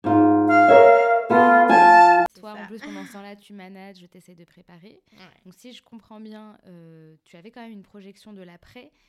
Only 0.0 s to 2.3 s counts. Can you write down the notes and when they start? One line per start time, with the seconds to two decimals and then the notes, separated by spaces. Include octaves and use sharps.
0.04 G#2 F4
0.48 F5
0.68 A#4 C#5 E5
1.30 B3 F4 A4
1.69 F3 F4 G#5 A5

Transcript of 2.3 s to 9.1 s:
Toi, en plus, pendant ce temps-là, tu manages, je t'essaie de préparer. Donc, si je comprends bien, euh, tu avais quand même une projection de l'après,